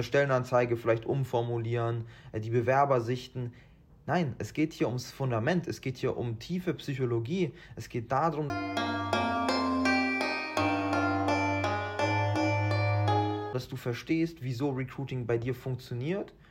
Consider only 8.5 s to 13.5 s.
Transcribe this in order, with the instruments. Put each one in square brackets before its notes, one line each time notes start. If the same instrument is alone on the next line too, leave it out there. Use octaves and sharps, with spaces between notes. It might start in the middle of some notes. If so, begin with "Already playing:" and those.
Already playing: [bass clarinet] G2 [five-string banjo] F4
[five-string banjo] A#3
[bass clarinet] F2 [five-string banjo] A#3
[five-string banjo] C5
G4
D#4
[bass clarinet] G2 [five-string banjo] D#3
[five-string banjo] F4
D4
G#3
[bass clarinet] G#2 [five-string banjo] D4
[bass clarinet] G#2 [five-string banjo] D4
[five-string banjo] D5
G#4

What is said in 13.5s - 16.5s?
dass du verstehst, wieso Recruiting bei dir funktioniert